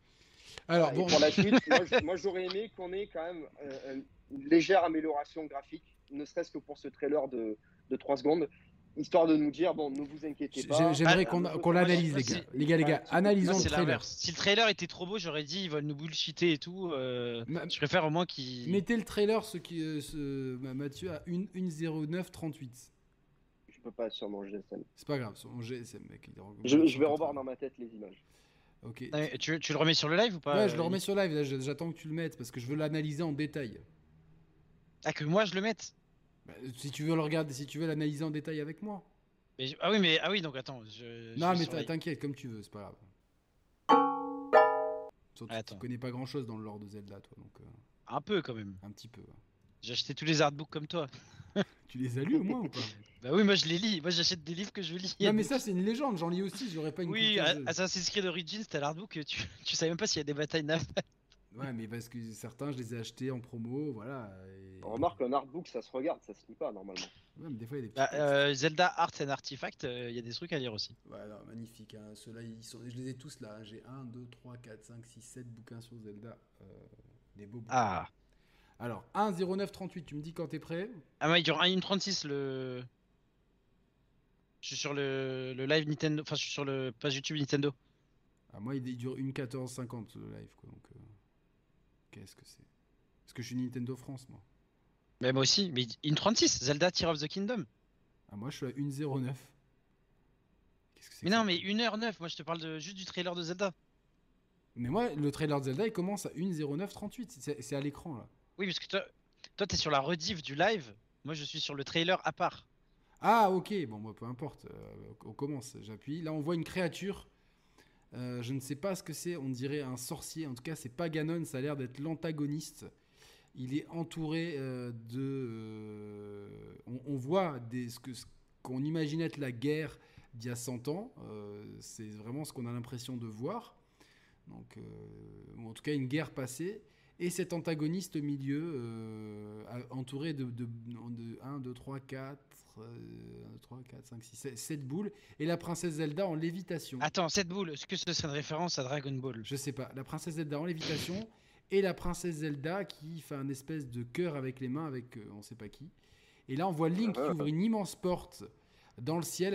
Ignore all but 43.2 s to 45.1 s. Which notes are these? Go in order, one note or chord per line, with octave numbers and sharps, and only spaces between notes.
C#4 A#4 B4 G#5 A5 C#6
A4 B4 D#5 G5 G#5 B5